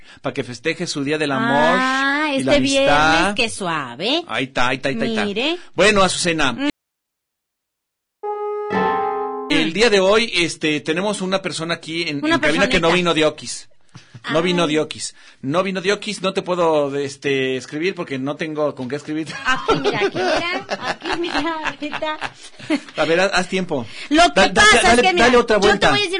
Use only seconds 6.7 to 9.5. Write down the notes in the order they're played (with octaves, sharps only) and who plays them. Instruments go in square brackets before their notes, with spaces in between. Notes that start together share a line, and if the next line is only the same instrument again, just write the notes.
[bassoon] G#4
[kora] C4 A4 E5